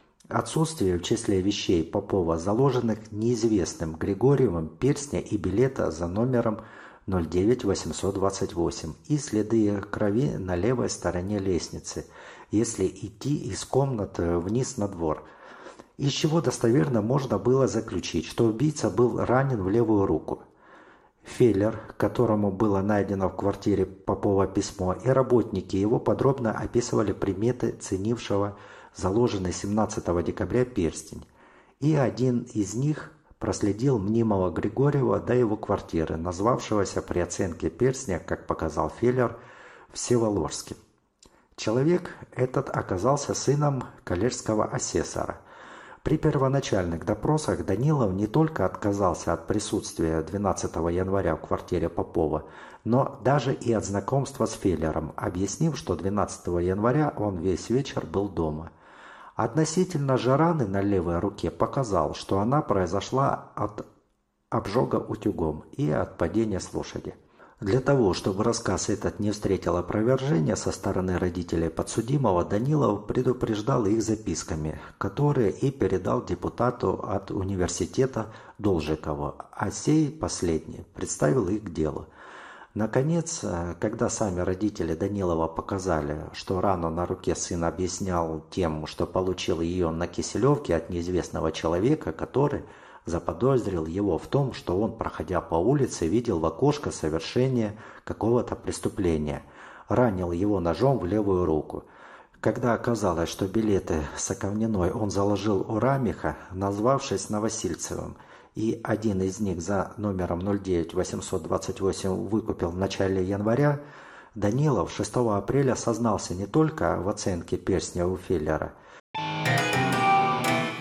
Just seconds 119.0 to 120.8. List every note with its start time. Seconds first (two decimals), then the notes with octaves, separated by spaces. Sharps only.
119.15 D#3 A5
119.45 B2 F3 A#3
119.58 G#4 B4
119.73 F#2 C3
119.92 D#2 B2 G4
120.44 E3 A3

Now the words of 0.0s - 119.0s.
Отсутствие в числе вещей Попова, заложенных неизвестным Григорьевым перстня и билета за номером 09828 и следы крови на левой стороне лестницы, если идти из комнат вниз на двор. Из чего достоверно можно было заключить, что убийца был ранен в левую руку. Феллер, которому было найдено в квартире Попова письмо, и работники его подробно описывали приметы ценившего заложенный 17 декабря перстень. И один из них проследил мнимого Григорьева до его квартиры, назвавшегося при оценке перстня, как показал Феллер, Всеволожским. Человек этот оказался сыном коллежского асессора– при первоначальных допросах Данилов не только отказался от присутствия 12 января в квартире Попова, но даже и от знакомства с Феллером, объяснив, что 12 января он весь вечер был дома. Относительно же раны на левой руке показал, что она произошла от обжога утюгом и от падения с лошади. Для того, чтобы рассказ этот не встретил опровержения со стороны родителей подсудимого, Данилов предупреждал их записками, которые и передал депутату от университета Должикову, а сей последний представил их к делу. Наконец, когда сами родители Данилова показали, что рану на руке сын объяснял тем, что получил ее на Киселевке от неизвестного человека, который заподозрил его в том, что он, проходя по улице, видел в окошко совершение какого-то преступления, ранил его ножом в левую руку. Когда оказалось, что билеты с Оковниной он заложил у Рамиха, назвавшись Новосильцевым, и один из них за номером 09828 выкупил в начале января, Данилов 6 апреля сознался не только в оценке перстня у Феллера